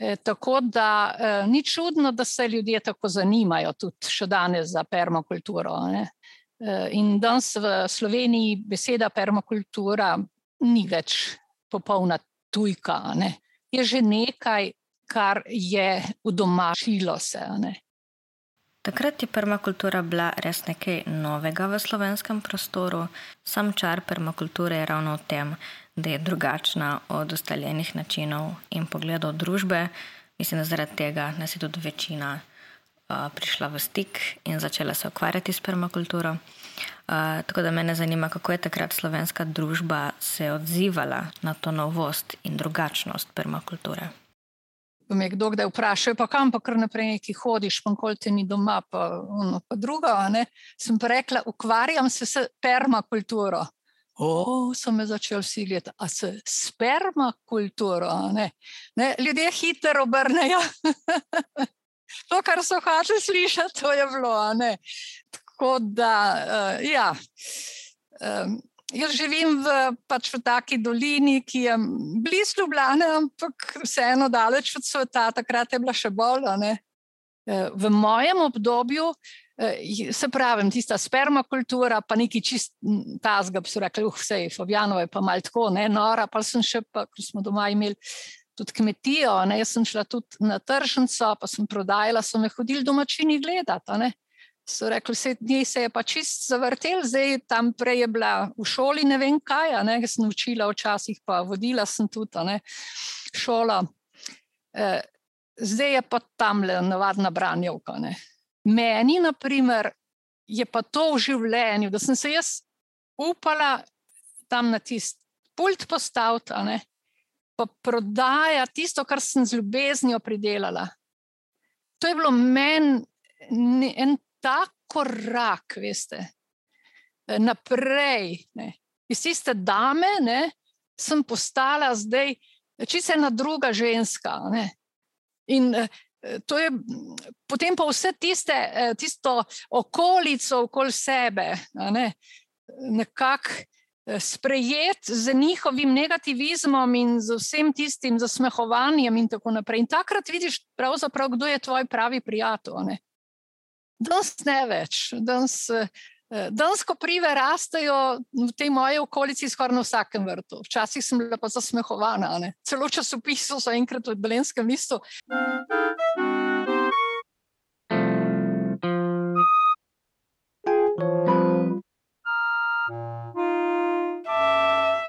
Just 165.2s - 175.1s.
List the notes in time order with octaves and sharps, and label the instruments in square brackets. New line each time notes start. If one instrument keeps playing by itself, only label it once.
[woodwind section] B3 C4 D4 C5 F5
D#4 E4 G#4 A4 F5 G5
E5
G#3 C4 D4 F#4
B3 C4 D#4 G4 C5
A#4 C#6
[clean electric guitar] C2 F3 A3
F3
[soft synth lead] D#6
[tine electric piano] F4 G5 G#5 [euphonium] G#4
[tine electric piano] E3 C#5 [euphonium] F3
[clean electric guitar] F2 B4 [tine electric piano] G3 F4
[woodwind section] A#5 D#6 F6
A#2
D#4 F4
[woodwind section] F#2 A5 D6 [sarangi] E5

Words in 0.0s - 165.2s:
Tako da ni čudno, da se ljudje tako zanimajo, tudi še danes, za permakulturo. Ne. In danes v Sloveniji beseda permakultura ni več popolna tujka. Ne. Je že nekaj, kar je udomačilo se. Takrat je permakultura bila res nekaj novega v slovenskem prostoru. Sam čar permakulture je ravno v tem, da je drugačna od ustaljenih načinov in pogledov družbe. Mislim, da zaradi tega nas je tudi večina prišla v stik in začela se ukvarjati s permakulturo. Tako da me zanima, kako je takrat slovenska družba se odzivala na to novost in drugačnost permakulture me kdo kdaj vprašal, pa kam pa kar naprej neki hodiš, pa kol te ni doma, pa ono pa drugo. Sem pa rekla, ukvarjam se s permakulturo. O, so me začeli siliti, a se s permakulturo. Ne? Ne, ljudje hitro obrnejo. to, kar so hoče slišati, to je bilo. Tako da, uh, ja. Um, Jaz živim v, pač v taki dolini, ki je blizu Ljubljana, ampak vseeno daleč od sveta, takrat je bila še bolj. E, v mojem obdobju, e, se pravi, tista spermakultura, pa neki čist tazga, bi se rekli, uh, vse je Fabjanova, pa malo tako, ne, nora, pa sem še, pa, ko smo doma imeli tudi kmetijo, ne, jaz sem šla tudi na tržnico, pa sem prodajala, so me hodili domačini gledati so rekli, se, se je pa čist zavrtel, zdaj tam prej je bila v šoli, ne vem kaj, ne, sem učila včasih, pa vodila sem tudi ne, šola. E, zdaj je pa tam le navadna branjevka. Ne. Meni, na primer, je pa to v življenju, da sem se jaz upala tam na tisti pult postaviti, pa prodajati tisto, kar sem z ljubeznijo pridelala. To je bilo meni en ta korak, veste, naprej. Ne. Iz tiste dame ne, sem postala zdaj čisto ena druga ženska. Ne. In to je potem pa vse tiste, tisto okolico okoli sebe, ne, nekako sprejeti z njihovim negativizmom in z vsem tistim zasmehovanjem in tako naprej. In takrat vidiš, kdo je tvoj pravi prijatelj. Danes ne več. Danes, Eh, danes, ko prive rastejo v tej moji okolici, skoraj na vsakem vrtu. Včasih sem bila pa zasmehovana. Ne? Celo časopisu so enkrat v Belenskem listu